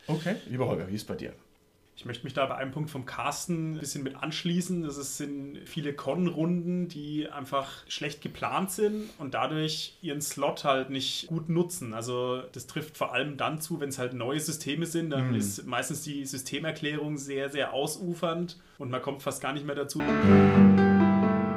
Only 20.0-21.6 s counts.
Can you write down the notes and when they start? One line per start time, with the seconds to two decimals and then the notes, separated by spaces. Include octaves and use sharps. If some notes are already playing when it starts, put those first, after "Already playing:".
Already playing: D2 D3 D4
20.08 A3
20.23 G2 G3
20.31 D3
20.54 A#2
20.78 G4
21.00 E4
21.23 A3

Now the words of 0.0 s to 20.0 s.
Okay, lieber Holger, wie ist es bei dir? Ich möchte mich da bei einem Punkt vom Carsten ein bisschen mit anschließen. Das sind viele Con-Runden, die einfach schlecht geplant sind und dadurch ihren Slot halt nicht gut nutzen. Also das trifft vor allem dann zu, wenn es halt neue Systeme sind. Dann mhm. ist meistens die Systemerklärung sehr, sehr ausufernd und man kommt fast gar nicht mehr dazu,